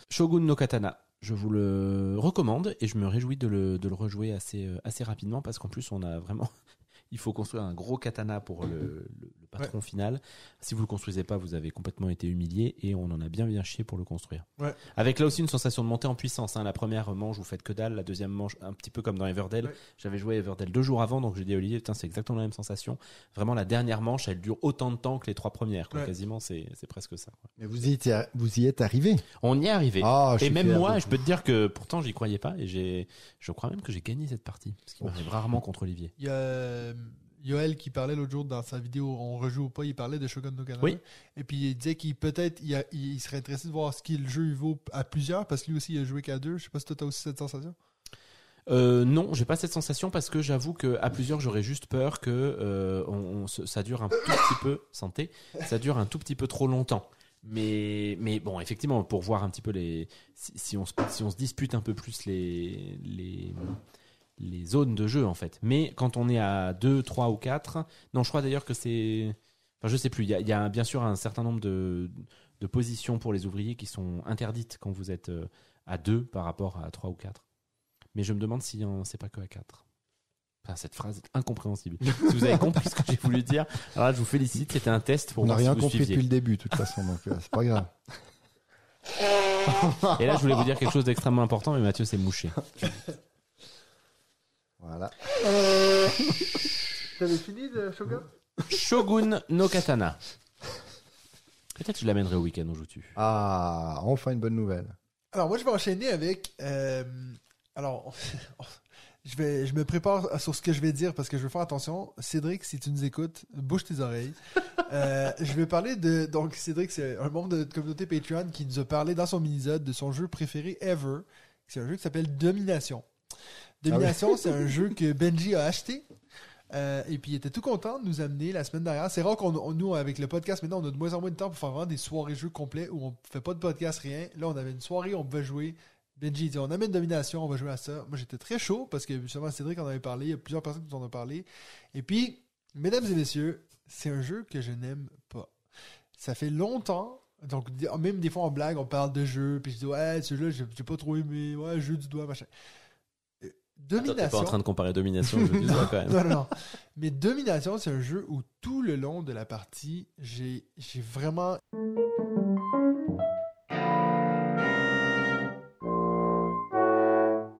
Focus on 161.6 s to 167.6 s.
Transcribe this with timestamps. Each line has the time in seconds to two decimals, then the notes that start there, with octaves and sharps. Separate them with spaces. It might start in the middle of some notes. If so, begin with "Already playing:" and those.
161.73 A3
161.97 A#4
162.19 A3
162.36 G3
162.57 C6
162.73 C#4
162.94 D#4
163.08 F#2
163.19 E5
163.70 D3 F3 A#3 B4 F5 F#5
164.57 C#2 C3 G3 A#4
165.83 A#1 C6
166.73 A2 F#4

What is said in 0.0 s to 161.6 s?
Shogun no Katana. Je vous le recommande et je me réjouis de le, de le rejouer assez, euh, assez rapidement parce qu'en plus on a vraiment, il faut construire un gros katana pour le, le, le patron final. Si vous le construisez pas, vous avez complètement été humilié et on en a bien bien chié pour le construire. Ouais. Avec là aussi une sensation de montée en puissance. Hein. La première manche vous faites que dalle, la deuxième manche un petit peu comme dans Everdell. Ouais. J'avais joué Everdell deux jours avant donc j'ai dit à Olivier, putain c'est exactement la même sensation. Vraiment la dernière manche elle dure autant de temps que les trois premières. Quoi. Ouais. Quasiment c'est c'est presque ça. Quoi. Mais vous y êtes, vous y êtes arrivé. On y est arrivé. Ah, je et même moi, je peux te dire que pourtant j'y croyais pas et j'ai, je crois même que j'ai gagné cette partie, ce qui m'arrive rarement contre Olivier. Il y a Yoel qui parlait l'autre jour dans sa vidéo On rejoue ou pas, il parlait de Shogun no Kanata. Oui. Et puis il disait qu'il peut-être il, serait intéressé de voir ce qu'il jeu il vaut à plusieurs parce que lui aussi il a joué qu'à deux. Je sais pas si toi t'as aussi cette sensation. Euh, non, j'ai pas cette sensation parce que j'avoue que à plusieurs j'aurais juste peur que euh, on, on se- ça dure un tout petit peu santé, ça dure un tout petit peu trop longtemps. Mais mais bon, effectivement, pour voir un petit peu les si, si on se si on se dispute un peu plus les les les zones de jeu en fait. Mais quand on est à 2, 3 ou 4, non, je crois d'ailleurs que c'est enfin je sais plus, il y a, y a bien sûr un certain nombre de de positions pour les ouvriers qui sont interdites quand vous êtes euh, à 2 par rapport à 3 ou 4. Mais je me demande si c'est pas que à 4. Enfin, cette phrase est incompréhensible. si vous avez compris ce que j'ai voulu dire, alors là, je vous félicite, c'était un test pour On n'a si rien vous compris suiviez. depuis le début, de toute façon, donc euh, c'est pas grave. Et là, je voulais vous dire quelque chose d'extrêmement important, mais Mathieu s'est mouché. Voilà. T'avais fini de Shogun? Shogun no Katana. Peut-être je l'amènerai au week-end, on joue tu. Ah, enfin une bonne nouvelle. Alors moi je vais enchaîner avec euh, alors je vais je me prépare sur ce que je vais dire parce que je veux faire attention Cédric si tu nous écoutes bouge tes oreilles euh, je vais parler de donc Cédric c'est un membre de notre communauté Patreon qui nous a parlé dans son mini-zode de son jeu préféré ever c'est un jeu qui s'appelle Domination Domination c'est un jeu que Benji a acheté euh, et puis il était tout content de nous amener la semaine dernière. C'est rare qu'on on- nous avec le podcast maintenant on a de moins en moins de temps pour faire vraiment des soirées jeux complets où on fait pas de podcast rien. Là on avait une soirée où on pouvait jouer. Benji dit on amène domination, on va jouer à ça. Moi j'étais très chaud parce que justement Cédric en avait parlé, il y a plusieurs personnes qui nous en ont parlé. Et puis mesdames et messieurs, c'est un jeu que je n'aime pas. Ça fait longtemps donc même des fois en blague on parle de jeu puis je dis ouais celui-là j'ai pas trop aimé, ouais jeu du doigt machin. Euh, Attends, T'es pas Domination. en train de comparer Domination, je dis ça quand même. Non, non, non. Mais Domination, c'est un jeu où tout le long de la partie, j'ai, j'ai vraiment